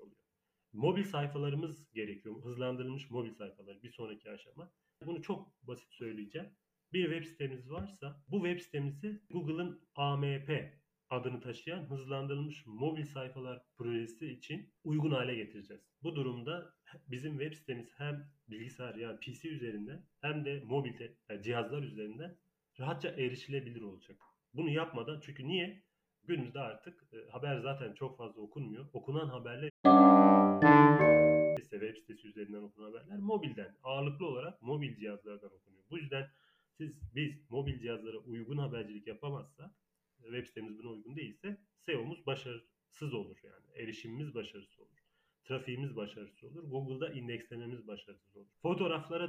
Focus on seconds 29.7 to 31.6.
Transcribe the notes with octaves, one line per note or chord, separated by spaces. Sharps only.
G2 C#4 D#5 F#5 D6
D3 D#3 A6
D#2 G4 D5 C#7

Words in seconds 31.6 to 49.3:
ise web sitesi üzerinden okunan haberler mobilden, ağırlıklı olarak mobil cihazlardan okunuyor. Bu yüzden siz biz mobil cihazlara uygun habercilik yapamazsak, web sitemiz buna uygun değilse SEO'muz başarısız olur yani. Erişimimiz başarısız olur. Trafiğimiz başarısız olur. Google'da indekslememiz başarısız olur. Fotoğraflara